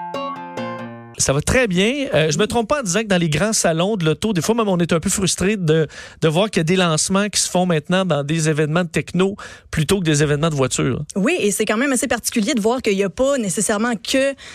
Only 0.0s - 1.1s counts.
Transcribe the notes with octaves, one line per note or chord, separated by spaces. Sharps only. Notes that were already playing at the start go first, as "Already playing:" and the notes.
Already playing: F3
C4 C#5
F3
A#2 C5
A#2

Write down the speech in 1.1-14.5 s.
Ça va très bien. je me trompe pas en disant que dans les grands salons de l'auto, des fois même on est un peu frustré de, de voir qu'il y a des lancements qui se font maintenant dans des événements de techno plutôt que des événements de voiture. Oui, et c'est quand même assez particulier de voir qu'il n'y a pas nécessairement que